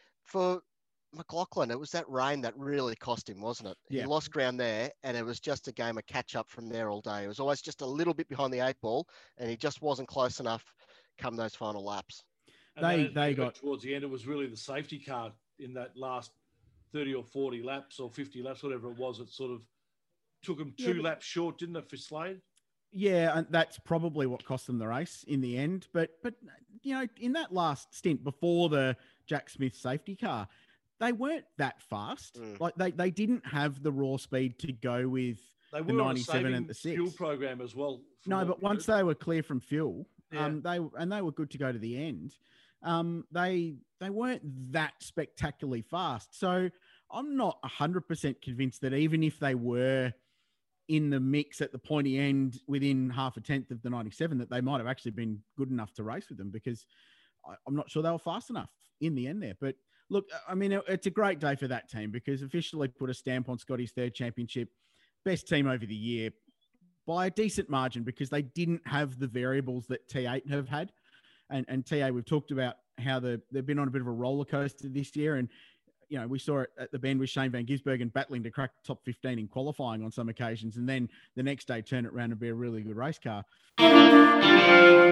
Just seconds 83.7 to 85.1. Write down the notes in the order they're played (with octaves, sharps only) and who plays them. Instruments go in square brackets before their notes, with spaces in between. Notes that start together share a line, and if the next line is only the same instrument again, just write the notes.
[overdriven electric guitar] A#3 [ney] E4
[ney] D4
[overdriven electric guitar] A#3
[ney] D4
[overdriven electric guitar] G3 [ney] F4
[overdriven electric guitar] F3